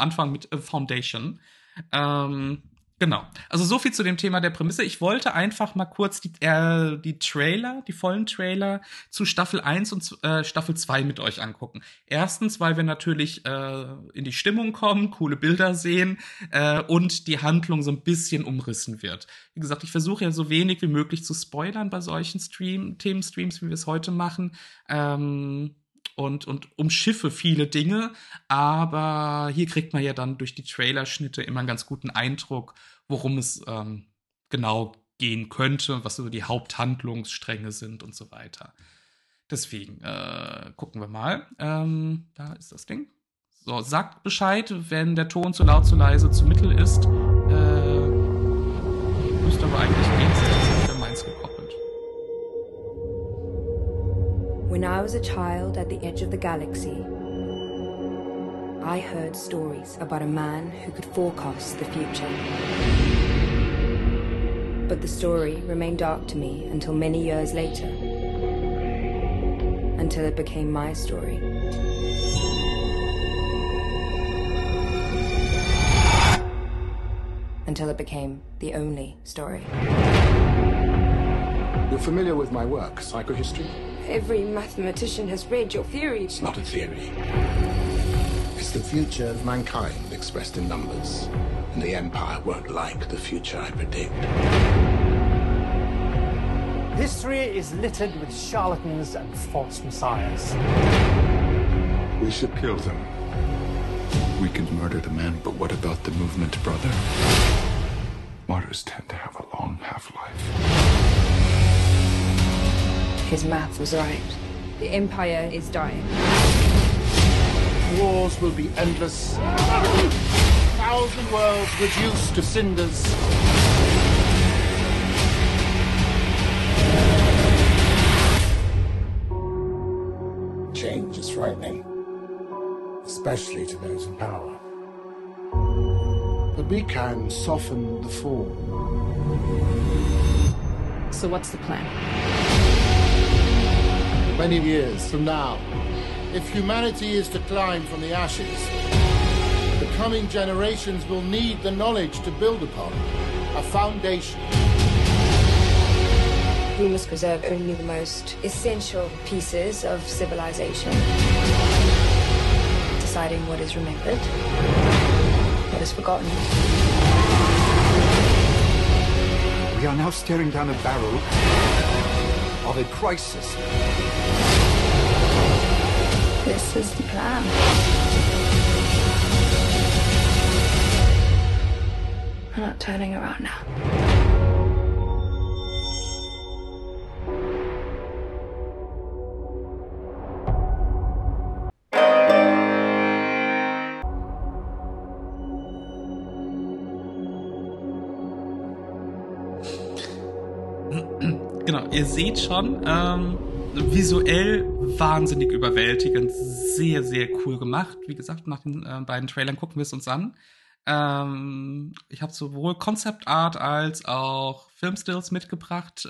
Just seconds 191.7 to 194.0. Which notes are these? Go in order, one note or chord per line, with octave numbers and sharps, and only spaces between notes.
D#3 G#3 B3 C4 D#5
G#2 D#4 D5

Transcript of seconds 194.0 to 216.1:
Genau, ihr seht schon, ähm, visuell wahnsinnig überwältigend, sehr, sehr cool gemacht. Wie gesagt, nach den äh, beiden Trailern gucken wir es uns an. Ähm, ich habe sowohl Concept Art als auch Filmstills mitgebracht,